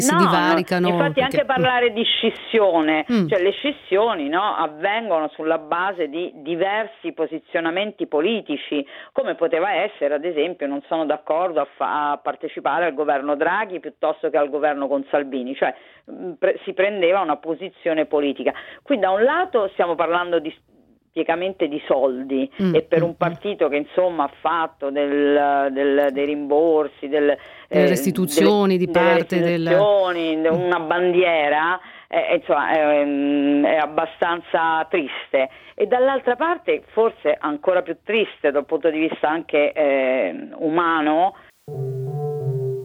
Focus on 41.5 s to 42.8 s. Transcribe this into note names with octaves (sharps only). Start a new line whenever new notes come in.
D3
C3
D3
C3